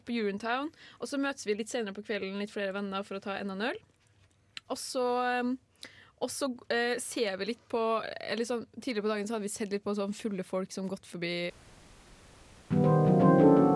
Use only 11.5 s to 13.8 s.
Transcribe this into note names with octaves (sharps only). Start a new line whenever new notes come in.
D#3 G3 B3
D#3 C5
C#3 F#3 F4
D3 E3 F#3 C4 C5
C#4 D4 A4
A#3 F#4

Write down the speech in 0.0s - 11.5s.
på Urintown. og så møtes vi litt senere på kvelden, litt flere venner, for å ta enda en øl. Og så eh, og så eh, ser vi litt på eller sånn, Tidligere på dagen så hadde vi sett litt på sånn fulle folk som gått forbi